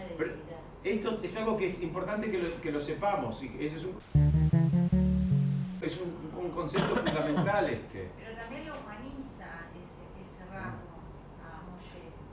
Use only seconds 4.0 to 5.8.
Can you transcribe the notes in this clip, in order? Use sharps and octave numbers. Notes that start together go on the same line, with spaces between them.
D2 D3
D#3
C#3 E3
F3
D2 F#3
C#3